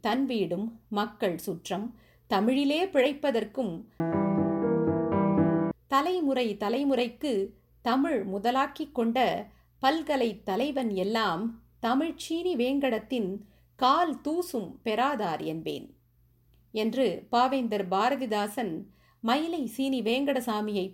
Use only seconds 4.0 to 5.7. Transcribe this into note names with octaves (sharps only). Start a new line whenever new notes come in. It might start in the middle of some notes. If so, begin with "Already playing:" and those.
Already playing: E3
G3
E3
A#3
E3
G3
E3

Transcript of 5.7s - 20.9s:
தலைமுறை தலைமுறைக்கு தமிழ் முதலாக்கிக் கொண்ட பல்கலை தலைவன் எல்லாம் தமிழ்ச்சீனி வேங்கடத்தின் கால் தூசும் பெறாதார் என்பேன் என்று பாவேந்தர் பாரதிதாசன் மயிலை சீனி வேங்கடசாமியை